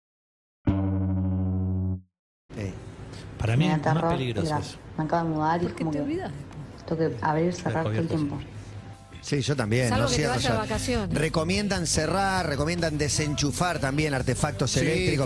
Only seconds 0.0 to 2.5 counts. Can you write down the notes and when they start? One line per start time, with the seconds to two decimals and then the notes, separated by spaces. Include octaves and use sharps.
0.67 F#2 D4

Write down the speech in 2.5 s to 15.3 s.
Eh, Para mí me es más terror. peligroso eso. Me acabo de mudar y es ¿Por qué como te que olvidas? tengo que abrir y cerrar todo el tiempo. Sí, yo también. Salvo no que te vayas de vacaciones. Recomiendan cerrar, recomiendan desenchufar también artefactos Sí, eléctricos.